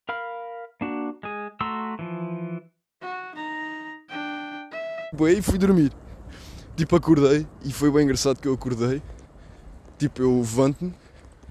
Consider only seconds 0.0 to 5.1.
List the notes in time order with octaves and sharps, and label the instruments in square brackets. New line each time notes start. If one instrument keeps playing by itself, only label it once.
[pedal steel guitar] A#4 F5 B5 F6
A#3 D4 F#4
G#3 G#4
A3 F#4 A#5 C6 E6
E3 F3
[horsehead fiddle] F#4
D#4 A#5
D4 G5
E5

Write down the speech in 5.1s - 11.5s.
bué e fui dormir. Tipo, acordei e foi bem engraçado que eu acordei. Tipo, eu levanto-me.